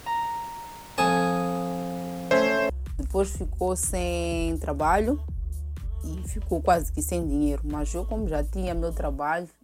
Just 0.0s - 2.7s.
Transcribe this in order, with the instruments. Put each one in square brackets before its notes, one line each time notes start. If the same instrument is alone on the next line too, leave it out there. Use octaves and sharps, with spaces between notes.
[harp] A#5
[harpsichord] F2 A5 [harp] G#5 D#6
[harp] A3 C#4 E5 [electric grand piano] C5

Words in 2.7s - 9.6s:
depois ficou sem trabalho e ficou quase que sem dinheiro. Mas eu, como já tinha meu trabalho,